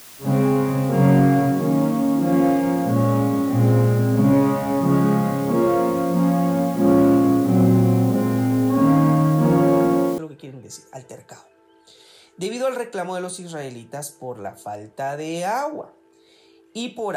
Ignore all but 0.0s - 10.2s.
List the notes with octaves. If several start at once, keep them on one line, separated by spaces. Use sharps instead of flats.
C#3 G#3 C4
C#3 F#3 A#3 C#4
D#3 A#3 C#4
F3 A#3 C#4
A#2 G#3 C#4
A#2 G#3 C4
C#3 G#3 C#4
C#3 F3 G#3 C#4
F3 A#3 C#4
F3 A#3 C#4
A#2 F3 G#3 C#4
A#2 F#3 C4
A#2 G#3 C4
D#3 A#3 C#4
F3 A#3 C#4